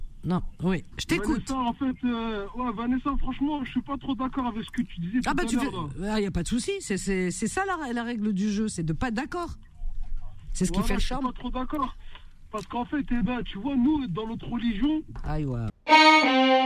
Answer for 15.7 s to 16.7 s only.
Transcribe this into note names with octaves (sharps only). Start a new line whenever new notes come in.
D#4 C#7
C4